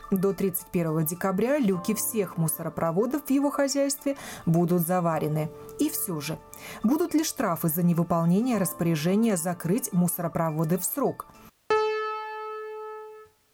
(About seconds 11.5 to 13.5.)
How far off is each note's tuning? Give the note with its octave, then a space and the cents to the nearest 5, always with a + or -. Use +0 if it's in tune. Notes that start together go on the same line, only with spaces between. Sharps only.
A4 -35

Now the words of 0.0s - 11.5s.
До 31 декабря люки всех мусоропроводов в его хозяйстве будут заварены. И все же, будут ли штрафы за невыполнение распоряжения закрыть мусоропроводы в срок?